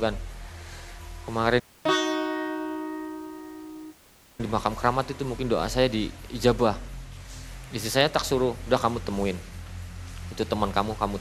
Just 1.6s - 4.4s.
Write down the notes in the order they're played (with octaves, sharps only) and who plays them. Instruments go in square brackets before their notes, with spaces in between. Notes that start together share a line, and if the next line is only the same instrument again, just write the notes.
[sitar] D#4 F#4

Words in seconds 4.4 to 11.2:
di makam keramat itu mungkin doa saya di ijabah. Istri saya tak suruh, udah kamu temuin itu teman kamu kamu